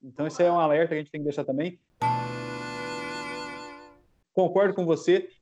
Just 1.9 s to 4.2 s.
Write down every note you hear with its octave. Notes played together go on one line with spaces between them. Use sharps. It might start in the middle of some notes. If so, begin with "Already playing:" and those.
D2 B2 E3 D4 F4 B4 A5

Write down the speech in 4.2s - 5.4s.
Concordo com você.